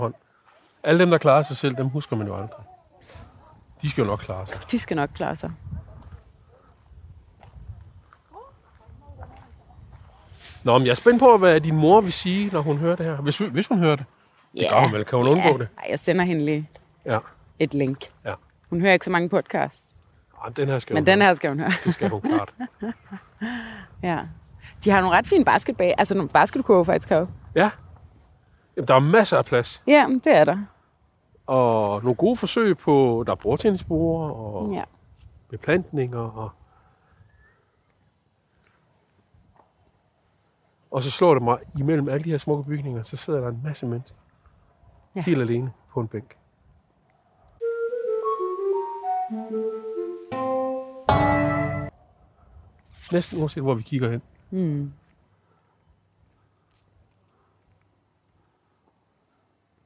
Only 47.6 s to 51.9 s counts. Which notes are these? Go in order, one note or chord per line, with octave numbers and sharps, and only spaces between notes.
A#4
B4
A4
C#6
F#4
G4
A#5
F#5
A3
A4
A4
F4
C4
B1 G2 D3 C#4 E5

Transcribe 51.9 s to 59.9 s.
Næsten uanset, hvor vi kigger hen. Mm.